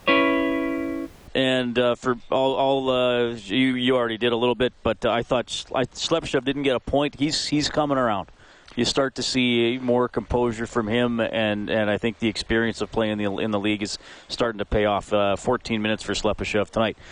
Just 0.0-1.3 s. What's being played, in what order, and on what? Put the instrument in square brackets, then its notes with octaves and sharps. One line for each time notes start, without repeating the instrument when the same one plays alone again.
[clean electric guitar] C#4 E4 B4 C#5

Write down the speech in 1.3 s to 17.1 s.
And uh, for all, all uh, you you already did a little bit, but uh, I thought Slepyshev didn't get a point. He's he's coming around you start to see more composure from him, and, and I think the experience of playing in the, in the league is starting to pay off. Uh, 14 minutes for Slepyshev tonight.